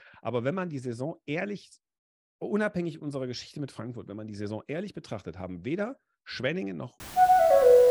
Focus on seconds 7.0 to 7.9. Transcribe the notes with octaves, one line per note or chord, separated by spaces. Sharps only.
F#5
F#5
E5
C#5
B4